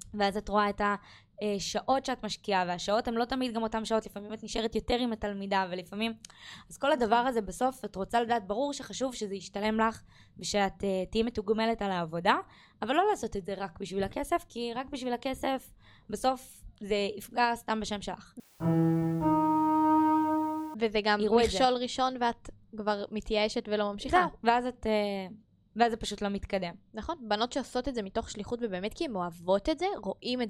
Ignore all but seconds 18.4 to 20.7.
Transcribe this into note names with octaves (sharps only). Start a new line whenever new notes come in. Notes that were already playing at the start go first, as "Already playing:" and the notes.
E3
D#4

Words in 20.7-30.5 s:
וזה גם זה. מכשול ראשון ואת כבר מתייאשת ולא ממשיכה. זהו, ואז את... Uh, ואז זה פשוט לא מתקדם. נכון, בנות שעושות את זה מתוך שליחות ובאמת כי הן אוהבות את זה, רואים את